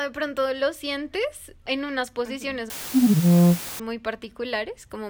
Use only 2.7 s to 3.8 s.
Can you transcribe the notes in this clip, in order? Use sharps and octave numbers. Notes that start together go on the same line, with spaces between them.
C4
B3
G#3
D#3
F3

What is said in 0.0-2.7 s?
de pronto lo sientes en unas posiciones